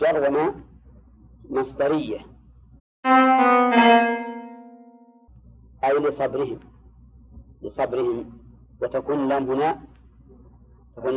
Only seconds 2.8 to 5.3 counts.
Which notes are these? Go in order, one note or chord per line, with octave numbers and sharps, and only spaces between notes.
C4
B3
A#3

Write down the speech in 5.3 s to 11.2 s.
أي لصبرهم. لصبرهم. وتكون لام هنا تكون